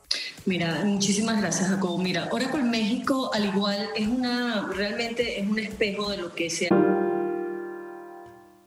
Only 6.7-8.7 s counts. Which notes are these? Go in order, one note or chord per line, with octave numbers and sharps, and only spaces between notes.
D#3 G3 F4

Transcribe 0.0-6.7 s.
Mira, muchísimas gracias, Jacobo. Mira, Oracle México, al igual, es una, realmente es un espejo de lo que se